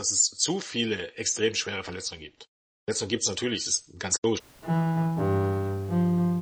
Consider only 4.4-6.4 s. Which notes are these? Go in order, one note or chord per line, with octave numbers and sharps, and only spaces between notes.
E3
G2
F3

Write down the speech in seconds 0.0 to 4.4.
dass es zu viele extrem schwere Verletzungen gibt. Verletzungen gibt es natürlich, das ist ganz logisch,